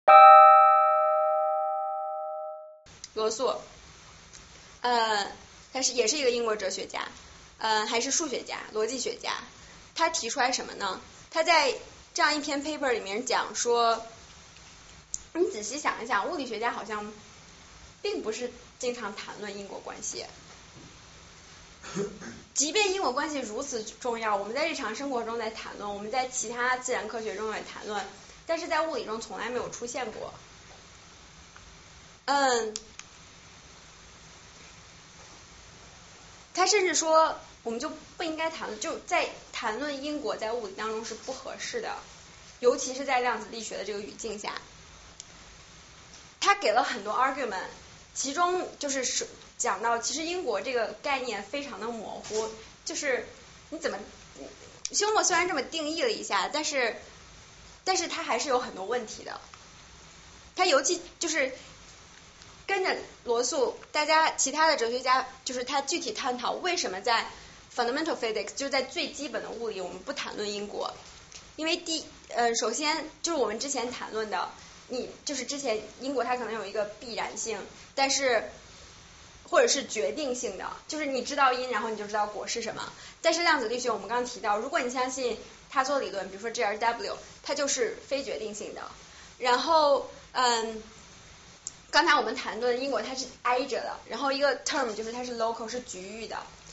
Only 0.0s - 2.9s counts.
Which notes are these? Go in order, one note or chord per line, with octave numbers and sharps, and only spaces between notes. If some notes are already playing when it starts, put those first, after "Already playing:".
D#5 G5 D#6 E6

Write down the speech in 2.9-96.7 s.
罗素，呃，他是也是一个英国哲学家，呃，还是数学家、逻辑学家。他提出来什么呢？他在 这样一篇 paper 里面讲说，你仔细想一想，物理学家好像并不是经常谈论因果关系。即便因果关系如此重要，我们在日常生活中在谈论，我们在其他自然科学中也谈论，但是在物理中从来没有出现过。嗯，他甚至说，我们就不应该谈论，就在谈论因果在物理当中是不合适的，尤其是在量子力学的这个语境下。他给了很多 argument，其中就是是讲到，其实因果这个概念非常的模糊，就是你怎么，休谟虽然这么定义了一下，但是，但是他还是有很多问题的。他尤其就是。跟着罗素，大家其他的哲学家就是他具体探讨为什么在 fundamental physics 就在最基本的物理，我们不谈论因果，因为第呃首先就是我们之前谈论的，你就是之前因果它可能有一个必然性，但是或者是决定性的，就是你知道因，然后你就知道果是什么。但是量子力学我们刚刚提到，如果你相信 他做理论，比如说 G R W，它就是非决定性的。然后嗯。刚才我们谈论因果，它是挨着的，然后一个 term 就是它是 local 是局域的，